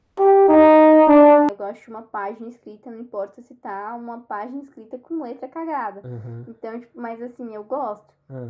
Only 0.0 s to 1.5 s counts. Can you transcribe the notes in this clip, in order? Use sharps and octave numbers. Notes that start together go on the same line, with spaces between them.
G4
D#4
D4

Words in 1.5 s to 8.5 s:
Eu gosto de uma página escrita, não importa se tá uma página escrita com letra cagada. Uhum. Então, tipo, mas assim, eu gosto. Ah.